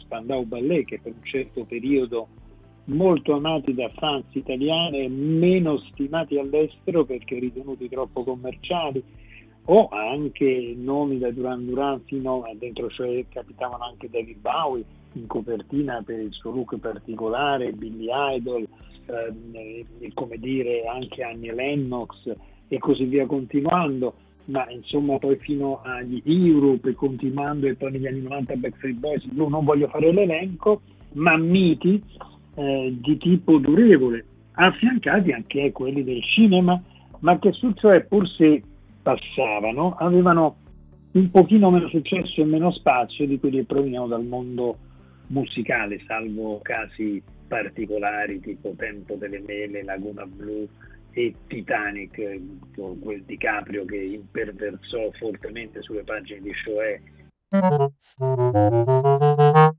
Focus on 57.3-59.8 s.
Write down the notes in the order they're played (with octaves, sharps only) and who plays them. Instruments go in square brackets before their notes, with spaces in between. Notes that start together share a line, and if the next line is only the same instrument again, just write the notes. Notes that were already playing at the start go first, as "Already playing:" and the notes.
[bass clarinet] G3
F#3
D3
C#3
C3
B2
G#2
A#2
C3
C#3
D3
D3
D#3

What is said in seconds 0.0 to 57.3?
Spandau Ballet, che per un certo periodo molto amati da fans italiane e meno stimati all'estero perché ritenuti troppo commerciali o anche nomi da Duran Duran fino a dentro cioè capitavano anche David Bowie in copertina per il suo look particolare, Billy Idol, ehm, come dire anche Annie Lennox e così via continuando. Ma insomma poi fino agli Europe continuando e poi negli anni 90 Backstreet Boys, non voglio fare l'elenco, ma miti eh, di tipo durevole, affiancati anche a quelli del cinema, ma che su cioè pur se passavano avevano un pochino meno successo e meno spazio di quelli che provenivano dal mondo musicale, salvo casi particolari tipo Tempo delle Mele, Laguna Blu e Titanic, quel DiCaprio che imperversò fortemente sulle pagine di Shoè